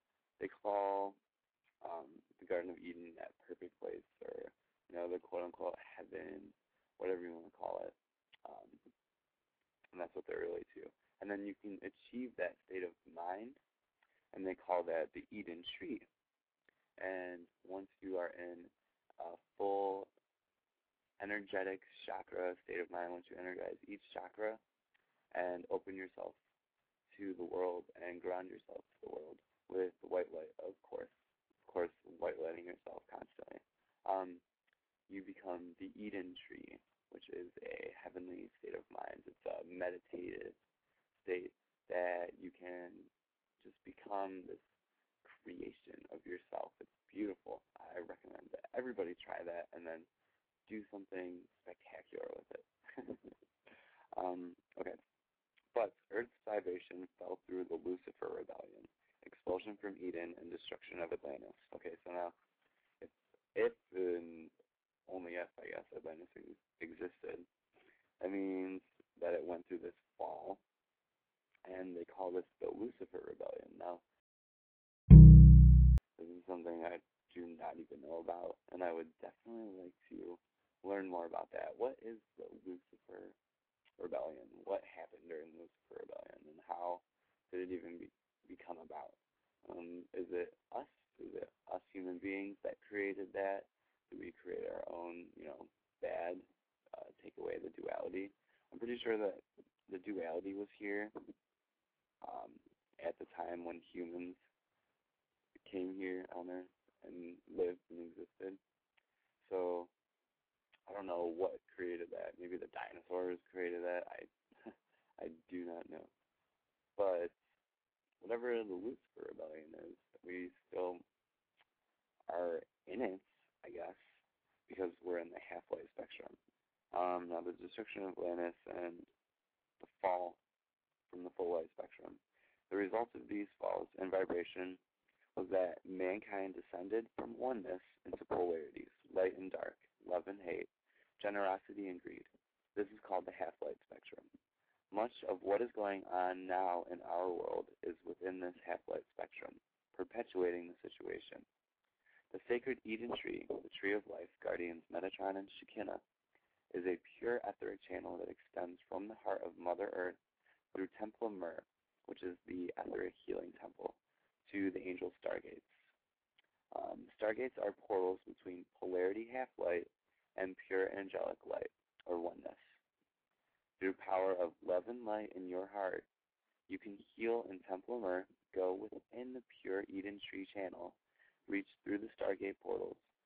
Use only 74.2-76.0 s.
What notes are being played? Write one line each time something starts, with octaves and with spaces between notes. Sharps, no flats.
B1 D#3